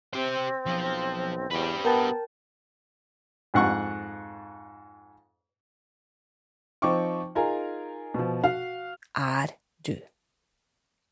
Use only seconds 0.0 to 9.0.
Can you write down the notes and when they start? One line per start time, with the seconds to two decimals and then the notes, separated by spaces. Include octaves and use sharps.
0.14 C3 C4 G4 C5
0.66 B1 F3
1.51 E2 G4 B4
1.85 B3 A#4 G5 A5
3.54 F2 G#2 F#5 C#6 F#6
6.82 F3 C4 D#4 G5 C#6 D6
7.35 D#4 F4 G#4 A#4 G#5 A#5
8.14 B2 F3
8.44 F#4 F5 F6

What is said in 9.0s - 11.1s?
er du.